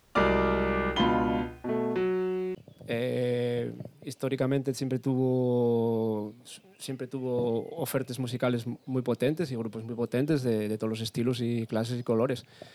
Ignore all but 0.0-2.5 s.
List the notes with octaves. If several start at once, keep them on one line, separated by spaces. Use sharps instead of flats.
C2 F#3 G#3 D5 D6 F6
C#2 B2 D4 F4 B5 G7
B2 A3
F#3